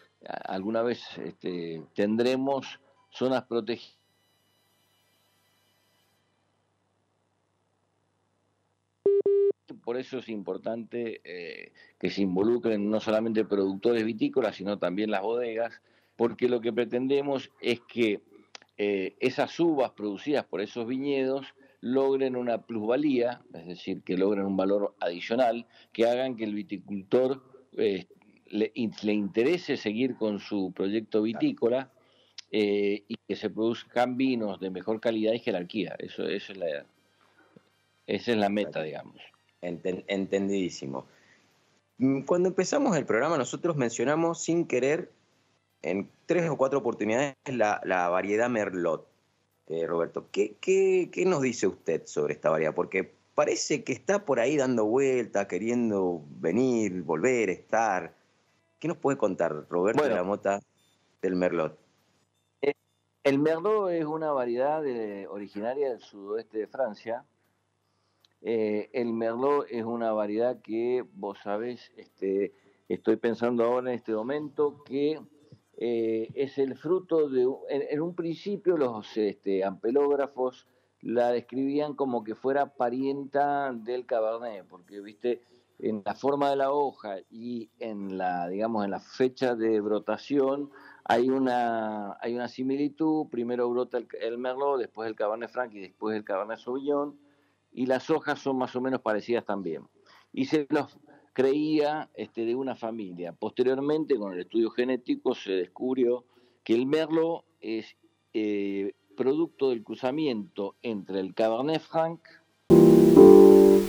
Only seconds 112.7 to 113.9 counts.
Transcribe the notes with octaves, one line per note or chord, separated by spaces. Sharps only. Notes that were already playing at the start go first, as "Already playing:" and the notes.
Already playing: E3 G3 A#3 F4
G3 D4 F4 A4